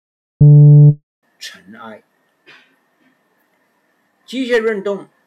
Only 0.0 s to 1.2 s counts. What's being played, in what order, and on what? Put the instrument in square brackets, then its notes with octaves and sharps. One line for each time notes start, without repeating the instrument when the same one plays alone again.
[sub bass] D3